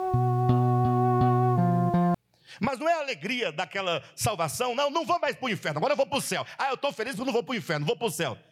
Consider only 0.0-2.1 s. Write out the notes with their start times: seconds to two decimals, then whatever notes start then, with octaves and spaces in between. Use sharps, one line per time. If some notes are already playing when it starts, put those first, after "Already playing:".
Already playing: F#4
0.14 B2
0.49 B2
0.85 B2
1.21 B2
1.56 F3 F4
1.94 F3